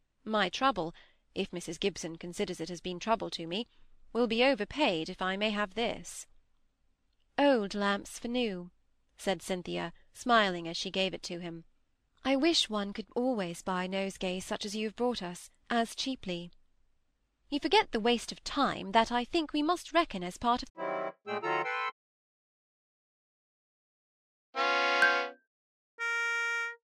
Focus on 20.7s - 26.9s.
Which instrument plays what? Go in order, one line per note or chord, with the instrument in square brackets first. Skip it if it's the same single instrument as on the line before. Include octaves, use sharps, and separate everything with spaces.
[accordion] D#3 F#3 G3 C4 E4
A#2 G#3 A3 G#4 G5 E6
D#3 F#3 F4 A4 A#5 E6
A4 B4 G5 C6 E6
[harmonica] B3 C#4 F4
[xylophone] G6 G#6
[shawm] A#4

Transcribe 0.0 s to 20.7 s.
"my trouble, if Mrs. Gibson considers it has been trouble to me, will be overpaid if I may have this." "Old lamps for new," said Cynthia, smiling as she gave it to him. "I wish one could always buy nosegays such as you have brought us, as cheaply." "You forget the waste of time that I think we must reckon as part of